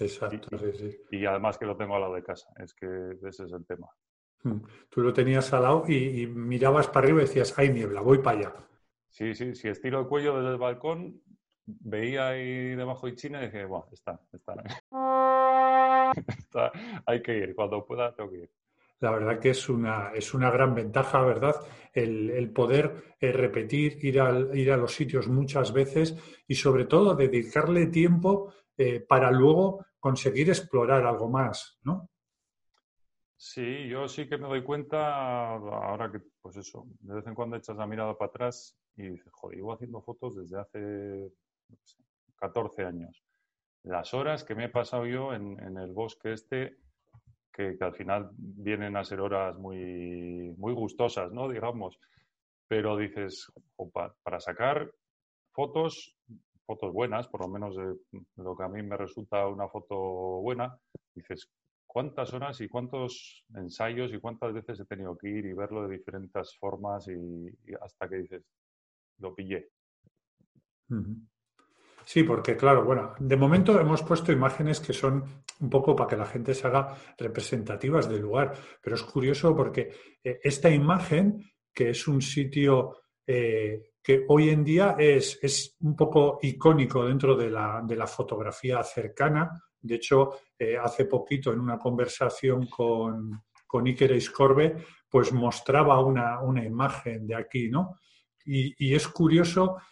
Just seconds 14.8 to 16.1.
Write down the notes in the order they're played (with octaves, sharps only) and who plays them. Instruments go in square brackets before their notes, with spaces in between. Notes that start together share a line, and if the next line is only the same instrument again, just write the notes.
[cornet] C4